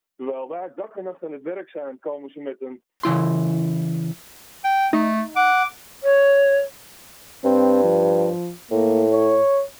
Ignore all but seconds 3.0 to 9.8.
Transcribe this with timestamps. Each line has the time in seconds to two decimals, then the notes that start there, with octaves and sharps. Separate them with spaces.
3.03 C#3 E3 E4 C6
4.64 G5
4.93 A3 D#4
5.36 F#5 D6
6.03 C#5
7.44 G2 C4
7.83 F3
8.71 A2 A#3
9.12 C#5